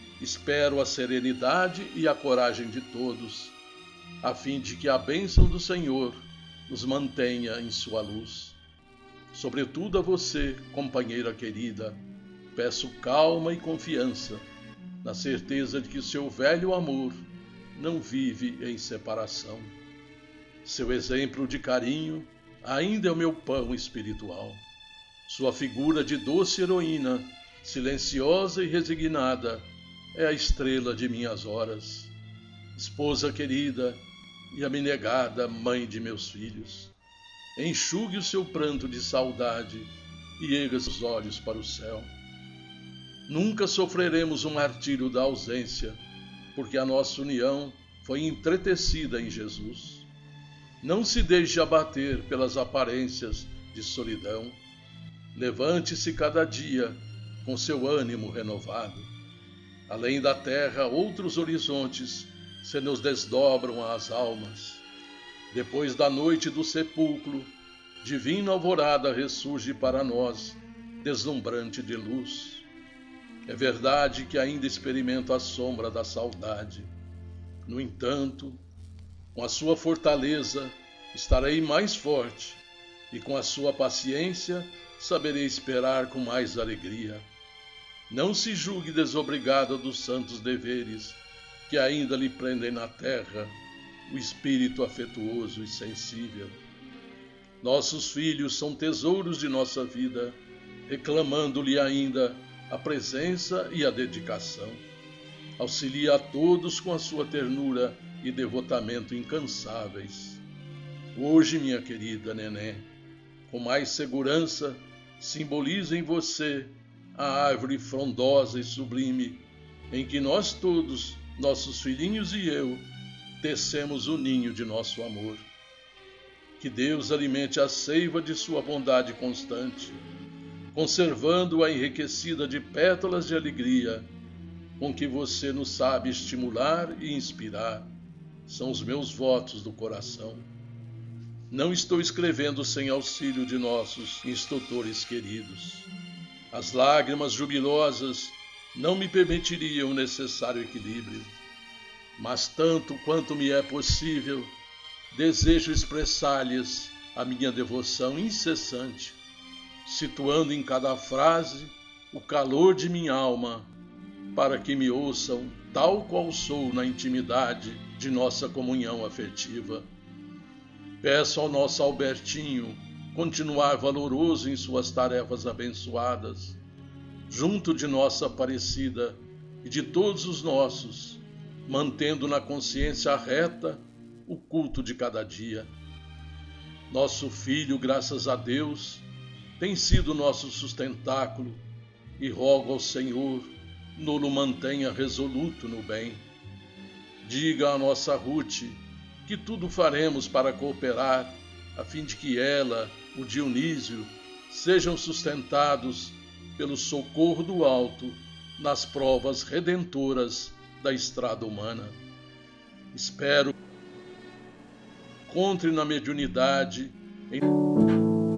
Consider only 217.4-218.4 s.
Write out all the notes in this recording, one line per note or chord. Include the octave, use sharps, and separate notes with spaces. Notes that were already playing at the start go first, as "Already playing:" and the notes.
Already playing: D3 F#3 D4
A2 E3 A3 E4